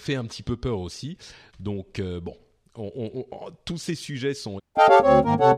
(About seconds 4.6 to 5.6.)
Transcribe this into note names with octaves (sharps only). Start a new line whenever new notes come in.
A4 D#5 F5 G5
G4 A4 C#5 F5
D2 C4 C#5
G#2 D#3 A#3 A#4
C3 A4 C#5 F#5